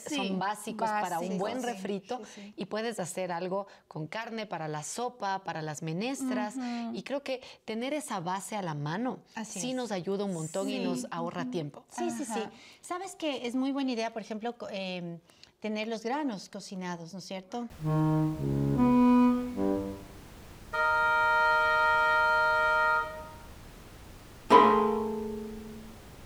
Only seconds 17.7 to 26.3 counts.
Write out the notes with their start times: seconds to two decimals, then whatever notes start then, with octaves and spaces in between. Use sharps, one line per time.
17.81 D#3
18.31 C#2
18.76 B3
19.52 G2
20.73 A#4 D#5
24.50 A3 G#4 A#4 F5 B5 C6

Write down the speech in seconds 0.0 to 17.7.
Sí, son básicos para un básicos, buen sí, refrito sí, sí. y puedes hacer algo con carne para la sopa, para las menestras y creo que tener esa base a la mano Así sí es. nos ayuda un montón y nos ahorra tiempo. Sí, sí, sí. Sabes que es muy buena idea, por ejemplo, eh, tener los granos cocinados, ¿no es cierto?